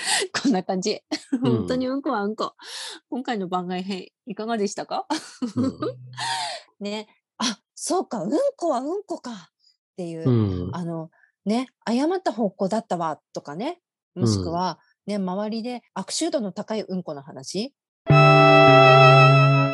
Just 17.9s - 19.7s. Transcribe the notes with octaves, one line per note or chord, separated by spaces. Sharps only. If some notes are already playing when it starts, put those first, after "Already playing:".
D3 G4 E5 E6
C#3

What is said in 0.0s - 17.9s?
こんな感じ。本当にうんこはうんこ。今回の番外編いかがでしたか？うんね。あ、そうか、うんこはうんこかっていう、うんあの、ね、誤った方向だったわとかね。もしくは、ね、周りで悪臭度の高いうんこの話。